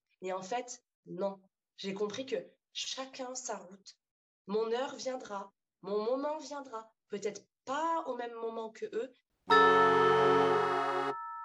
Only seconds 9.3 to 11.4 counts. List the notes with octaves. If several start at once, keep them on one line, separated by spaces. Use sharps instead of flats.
F#2 C#3 F#4 G#4 A4 A#5 E6 A6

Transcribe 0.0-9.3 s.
Et en fait, non. J'ai compris que chacun sa route. Mon heure viendra, mon moment viendra. Peut-être pas au même moment que eux,